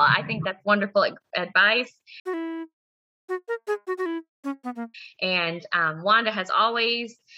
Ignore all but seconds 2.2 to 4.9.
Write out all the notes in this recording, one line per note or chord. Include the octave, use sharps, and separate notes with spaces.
F#4
E4
F#4
A#4
G#4
F#4
F#4
E4
C#4
B3
A#3